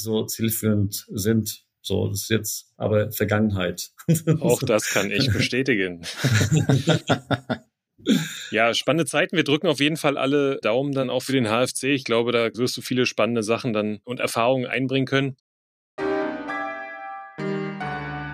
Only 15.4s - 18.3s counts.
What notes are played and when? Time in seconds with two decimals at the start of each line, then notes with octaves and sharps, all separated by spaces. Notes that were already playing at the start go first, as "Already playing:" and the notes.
15.98 B1 C#4 D#4 G4 D#5
16.21 B3 D4
16.48 E5 G5 D6 G#6 B6
17.38 D#3 G3
17.80 C#2 D3 F#5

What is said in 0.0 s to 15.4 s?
so zielführend sind. So, das ist jetzt aber Vergangenheit. Auch das kann ich bestätigen. Ja, spannende Zeiten. Wir drücken auf jeden Fall alle Daumen dann auch für den HFC. Ich glaube, da wirst du viele spannende Sachen dann und Erfahrungen einbringen können.